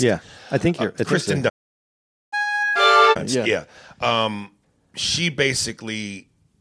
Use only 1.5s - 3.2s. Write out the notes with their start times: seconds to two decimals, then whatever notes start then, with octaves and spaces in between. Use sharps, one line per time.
2.33 G#5
2.76 G4 A4 D5 F5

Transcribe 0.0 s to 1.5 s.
Yeah, I think you're. I think Kristen so.